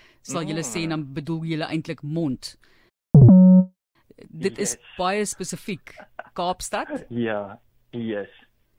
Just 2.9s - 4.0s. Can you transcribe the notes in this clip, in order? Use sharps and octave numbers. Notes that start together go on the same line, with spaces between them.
C#3
A#2
F#3